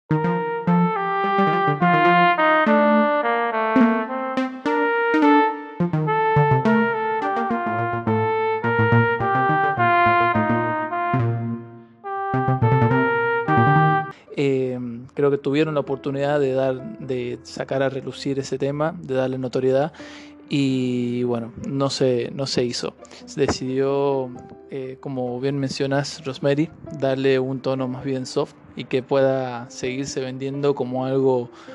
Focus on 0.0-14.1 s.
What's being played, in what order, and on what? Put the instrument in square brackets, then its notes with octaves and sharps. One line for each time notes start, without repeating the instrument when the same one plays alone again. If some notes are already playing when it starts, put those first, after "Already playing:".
[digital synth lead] D#3 [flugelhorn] A#4
[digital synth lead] F3
[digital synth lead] F3 [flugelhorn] A4
[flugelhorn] G4
[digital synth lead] G3
G3
D#3
F3
D3
[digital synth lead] F3 [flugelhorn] F4
[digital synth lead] D#3
F3
[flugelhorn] D#4
[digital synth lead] A3 [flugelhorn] D4
[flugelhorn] A#3
A3
[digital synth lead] C4
A#3
[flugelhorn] C4
[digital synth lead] C4
[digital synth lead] D4 [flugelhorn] A#4
[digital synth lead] D#4
[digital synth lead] D4 [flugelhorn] A4
[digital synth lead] F3
D#3
[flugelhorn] A4
[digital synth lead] D3
C3
[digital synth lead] A3 [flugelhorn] A#4
[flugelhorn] A4
[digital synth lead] D4 [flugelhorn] G4
[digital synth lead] A#3
[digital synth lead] A#3 [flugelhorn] F4
[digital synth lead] A2
A#2
A#2
[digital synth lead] A2 [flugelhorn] A4
[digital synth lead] A#2 [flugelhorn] A#4
[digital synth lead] A2
A#2
[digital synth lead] A#2 [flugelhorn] G4
[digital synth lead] C3
D#3
D3
[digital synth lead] A#2 [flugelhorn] F4
[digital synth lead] A2
A#2
[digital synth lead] A2 [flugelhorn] D#4
[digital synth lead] A#2
[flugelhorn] F4
[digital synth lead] C3
A#2
[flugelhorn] G4
[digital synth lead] C3
C3
[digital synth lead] A#2 [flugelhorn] A4
[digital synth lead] C3
A#2
[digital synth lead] C3 [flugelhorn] A#4
[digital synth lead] D#3 [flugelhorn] G4
[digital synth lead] A#2
D3
D#3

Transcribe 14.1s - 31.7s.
eh, creo que tuvieron la oportunidad de, dar, de sacar a relucir ese tema, de darle notoriedad y bueno, no se, no se hizo. Se decidió, eh, como bien mencionas, Rosemary, darle un tono más bien soft y que pueda seguirse vendiendo como algo